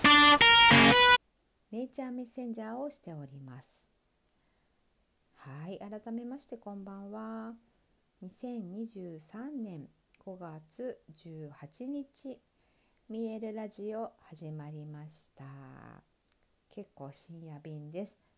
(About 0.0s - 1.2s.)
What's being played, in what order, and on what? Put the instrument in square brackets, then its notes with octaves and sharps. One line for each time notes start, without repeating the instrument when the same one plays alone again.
[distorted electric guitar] D4 D5
A#4
C#3 A#3
B4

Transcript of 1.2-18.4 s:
ネイチャーメッセンジャーをしております。はい、改めましてこんばんは。2023年 5月18日、見えるラジオ始まりました。結構深夜便です。